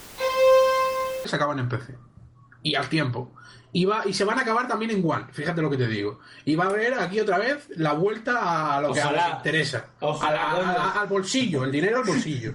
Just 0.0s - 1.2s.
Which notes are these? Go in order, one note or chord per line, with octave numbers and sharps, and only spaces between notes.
C5